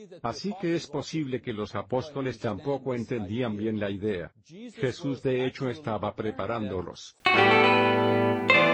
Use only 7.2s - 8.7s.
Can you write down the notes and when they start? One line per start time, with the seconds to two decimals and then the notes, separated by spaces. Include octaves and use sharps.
7.26 F#4
7.34 A2 G3 B3 G4
7.51 A4
7.64 B4
8.50 C5
8.54 E3 B3 D5